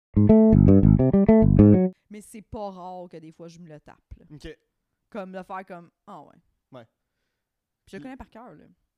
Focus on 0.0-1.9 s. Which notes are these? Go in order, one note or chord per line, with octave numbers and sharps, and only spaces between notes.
G#2
A3
G1
G2
G#1
C3
G3
A3
G1
G#2
F#3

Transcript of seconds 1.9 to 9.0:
Mais c'est pas rare que des fois, je me le tape. là. Ok. Comme de faire comme Ah ouais. Ouais. Puis je le connais par cœur, là.